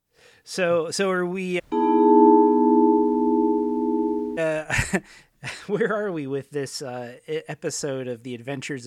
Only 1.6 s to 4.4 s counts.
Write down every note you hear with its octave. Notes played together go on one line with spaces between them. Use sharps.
B3 D#4 E4 G#4 A5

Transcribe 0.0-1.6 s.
so so are we?